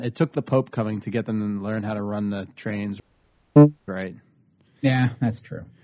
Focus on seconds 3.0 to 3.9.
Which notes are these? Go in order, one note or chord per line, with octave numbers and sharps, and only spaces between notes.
D3